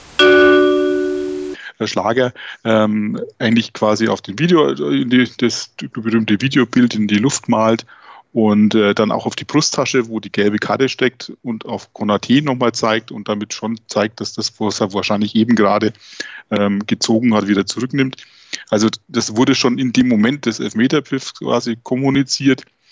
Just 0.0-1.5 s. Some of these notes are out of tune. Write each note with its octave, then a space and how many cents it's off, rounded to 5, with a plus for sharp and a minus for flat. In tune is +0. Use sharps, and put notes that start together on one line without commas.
D4 +0 F#4 +0 D5 +0